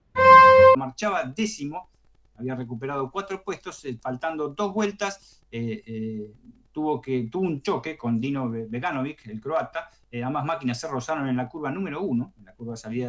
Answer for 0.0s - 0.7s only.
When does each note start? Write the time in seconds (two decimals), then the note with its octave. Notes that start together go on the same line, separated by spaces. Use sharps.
0.19 C5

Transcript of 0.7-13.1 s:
marchaba décimo, había recuperado cuatro puestos, faltando dos vueltas, tuvo, que, tuvo un choque con Dino Veganovic, el croata. Eh, ambas máquinas se rozaron en la curva número uno, en la curva de salida